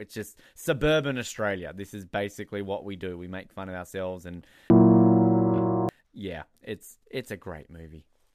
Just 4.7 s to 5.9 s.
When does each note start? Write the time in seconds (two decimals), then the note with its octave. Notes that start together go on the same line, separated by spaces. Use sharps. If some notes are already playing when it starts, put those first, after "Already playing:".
Already playing: A#2 F#3 A#3 E4